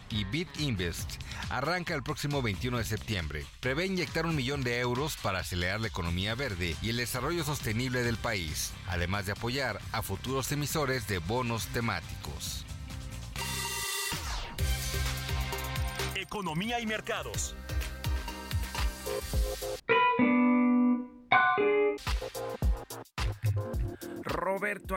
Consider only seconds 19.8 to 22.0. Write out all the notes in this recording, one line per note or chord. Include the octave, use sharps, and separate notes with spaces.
A#4 B4 B5
B3 D4
F#5 C6 D6 F#6
D4 G#4